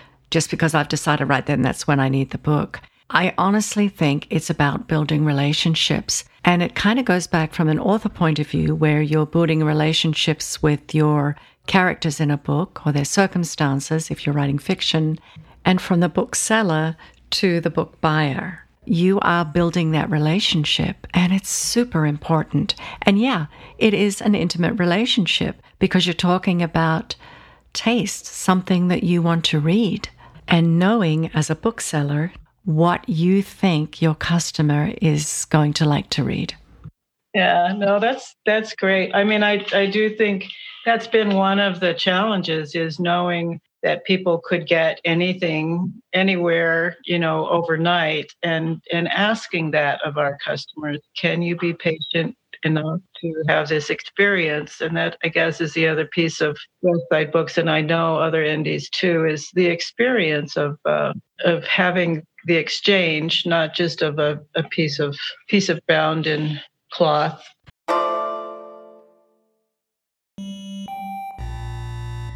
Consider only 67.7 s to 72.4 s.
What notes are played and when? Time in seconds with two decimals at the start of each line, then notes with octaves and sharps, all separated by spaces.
67.88 F3 A3 F4 D5
70.38 G3
70.88 G5
71.39 A#1 A#2